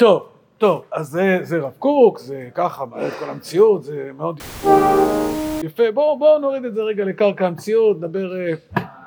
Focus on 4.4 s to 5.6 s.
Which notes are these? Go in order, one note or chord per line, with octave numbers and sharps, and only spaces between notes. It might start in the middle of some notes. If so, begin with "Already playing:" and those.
D#2 D#3 G#3 G4
D#4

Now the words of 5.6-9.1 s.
יפה. בואו בוא נוריד את זה רגע לקרקע המציאות, נדבר... אה,